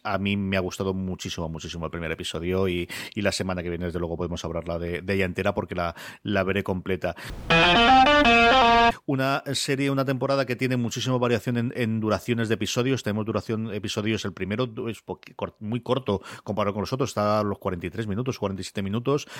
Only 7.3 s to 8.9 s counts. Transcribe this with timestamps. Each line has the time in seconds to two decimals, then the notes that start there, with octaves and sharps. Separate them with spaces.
7.51 E3
7.63 F3
7.76 A#3
7.88 C4
8.06 D4
8.25 A#3
8.51 C4
8.62 A#3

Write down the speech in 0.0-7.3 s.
A mí me ha gustado muchísimo muchísimo el primer episodio y, y la semana que viene desde luego podemos hablarla de, de ella entera porque la, la veré completa.